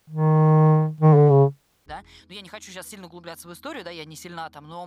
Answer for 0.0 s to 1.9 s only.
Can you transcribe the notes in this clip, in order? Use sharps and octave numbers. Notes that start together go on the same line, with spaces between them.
D#3
D#3
D3
C#3